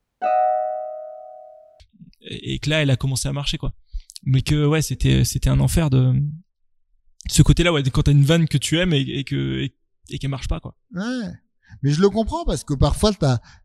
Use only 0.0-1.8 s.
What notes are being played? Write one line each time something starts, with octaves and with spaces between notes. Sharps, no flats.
D#5 E5 F#5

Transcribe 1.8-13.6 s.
et que là elle a commencé à marcher quoi. Mais que ouais c'était c'était un enfer de ce côté là ouais quand t'as une vanne que tu aimes et, que et, marche pas quoi. Ouais. Mais je le comprends parce que parfois t'as